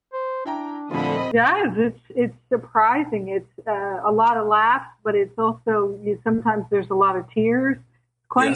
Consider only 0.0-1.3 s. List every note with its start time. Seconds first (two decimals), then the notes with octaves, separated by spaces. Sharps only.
0.13 C5
0.45 D4 E4 G5 A#5
0.91 D#1 A2 D3 F3 C4 F4 D#5 B5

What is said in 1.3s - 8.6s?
does. It's it's surprising. It's uh, a lot of laughs, but it's also you, sometimes there's a lot of tears. Quite